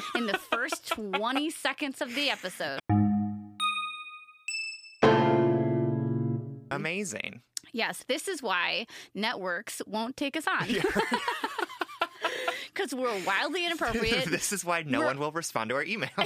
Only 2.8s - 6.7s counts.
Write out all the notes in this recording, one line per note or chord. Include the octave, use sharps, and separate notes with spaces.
G#2
D#6
E7
A#2 C#3 A3 E4 F4 C5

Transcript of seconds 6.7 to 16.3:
Amazing. Yes, this is why networks won't take us on. Because we're wildly inappropriate. this is why no We're- one will respond to our emails.